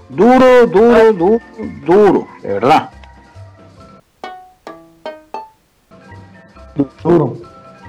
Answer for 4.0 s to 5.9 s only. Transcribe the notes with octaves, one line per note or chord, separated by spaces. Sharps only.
F#4
E3
D#4
A5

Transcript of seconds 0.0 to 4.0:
Duro, duro, duro, duro, de verdad.